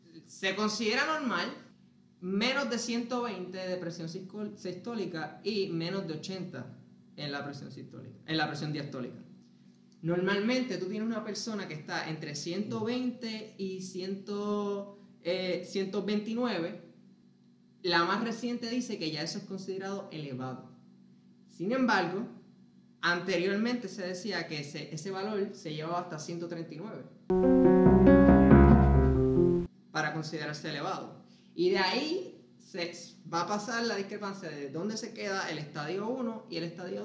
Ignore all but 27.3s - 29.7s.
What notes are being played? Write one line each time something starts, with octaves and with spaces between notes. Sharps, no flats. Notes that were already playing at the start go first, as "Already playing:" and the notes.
Already playing: F#3
C4
F#3
C2
C#4
C2
C#2
C#2
C3
C3
F3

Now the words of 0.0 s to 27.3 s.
se considera normal menos de 120 de presión sistólica y menos de 80 en la presión sistólica, en la presión diastólica. Normalmente tú tienes una persona que está entre 120 y 100, eh, 129. La más reciente dice que ya eso es considerado elevado. Sin embargo, anteriormente se decía que ese, ese valor se llevaba hasta 139